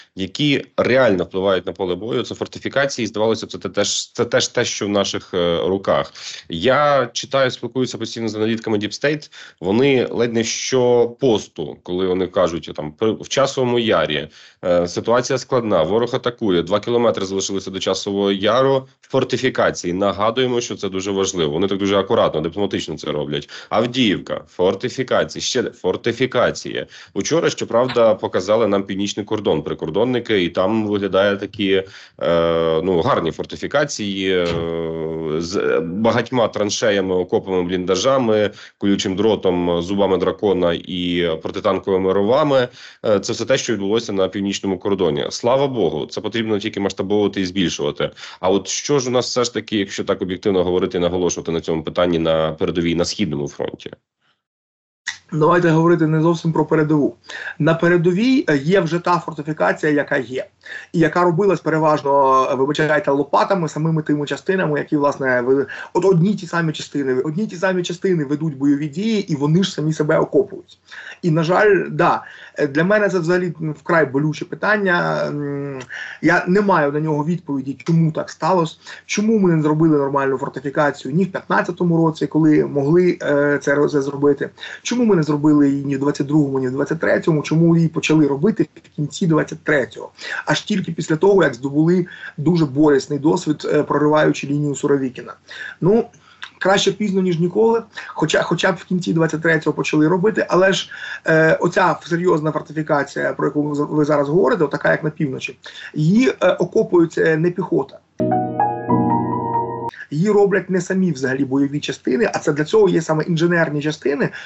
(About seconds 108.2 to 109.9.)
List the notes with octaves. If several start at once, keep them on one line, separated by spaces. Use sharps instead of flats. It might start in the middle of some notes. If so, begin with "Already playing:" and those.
Already playing: B2 F#3 A#3 D#4 D#5
F#5
G#5
B2 F#3 A#3 D#4 B5
A#5
B5
A#5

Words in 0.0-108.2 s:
які реально впливають на поле бою. Це фортифікації. Здавалося, це теж це теж те, що в наших е, руках. Я читаю, спілкуюся постійно з аналітками Deep State, Вони ледь не що посту, коли вони кажуть там в часовому ярі. Ситуація складна. Ворог атакує. Два кілометри залишилися до часового яру фортифікації. Нагадуємо, що це дуже важливо. Вони так дуже акуратно, дипломатично це роблять. Авдіївка, фортифікації, ще фортифікації. Учора щоправда показали нам північний кордон, прикордонники, і там виглядає такі е, ну гарні фортифікації е, з багатьма траншеями, окопами, бліндажами, колючим дротом, зубами дракона і протитанковими ровами. Е, це все те, що відбулося на північному кордоні. Слава Богу, це потрібно тільки масштабовувати і збільшувати. А от що ж у нас все ж таки, якщо так об'єктивно говорити наголошувати на цьому питанні на передовій на східному фронті? Давайте говорити не зовсім про передову. На передовій е, є вже та фортифікація, яка є, і яка робилась переважно, е, вибачайте, лопатами, самими тими частинами, які власне от одні ті самі частини, одні ті самі частини ведуть бойові дії, і вони ж самі себе окопують. І на жаль, да, е, для мене це взагалі вкрай болюче питання. Я не маю на нього відповіді, чому так сталося, чому ми не зробили нормальну фортифікацію ні в 15-му році, коли могли це зробити. Чому ми не зробили її ні в 22-му, ні в 23-му, чому її почали робити в кінці 23-го, аж тільки після того, як здобули дуже болісний досвід, е, прориваючи лінію Суровікіна. Ну краще пізно ніж ніколи, хоча, хоча б в кінці 23-го почали робити, але ж е, оця серйозна фортифікація, про яку ви зараз говорите, така як на півночі, її е, окопується не піхота